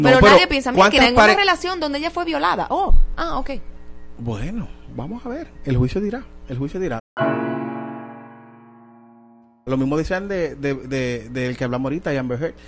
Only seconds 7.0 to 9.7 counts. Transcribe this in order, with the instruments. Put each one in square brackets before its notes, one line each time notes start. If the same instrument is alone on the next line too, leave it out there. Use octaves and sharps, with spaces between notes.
[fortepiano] A#2 C#3 E4 E5 C6 F#6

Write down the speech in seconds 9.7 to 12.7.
Lo mismo decían de, de, de- del que hablamos ahorita, de Amber Heard.